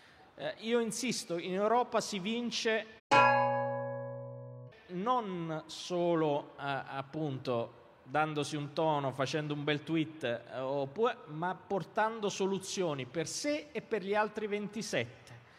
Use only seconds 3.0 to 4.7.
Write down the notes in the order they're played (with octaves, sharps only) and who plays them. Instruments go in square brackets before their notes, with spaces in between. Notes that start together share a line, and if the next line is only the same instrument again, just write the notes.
[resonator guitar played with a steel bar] B2 C#5 G#5